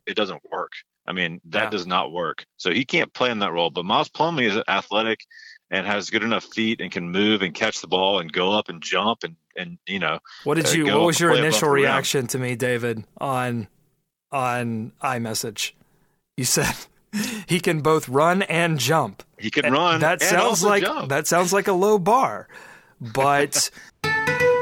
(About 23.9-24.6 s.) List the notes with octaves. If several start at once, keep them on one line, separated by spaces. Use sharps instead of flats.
A4
B4
B4